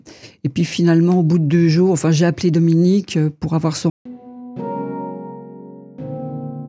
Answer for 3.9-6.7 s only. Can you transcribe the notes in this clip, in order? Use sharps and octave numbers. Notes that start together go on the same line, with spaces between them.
B3
C#3 F#3 G#3 C#4 A#4
A#2 D3 D#3 C4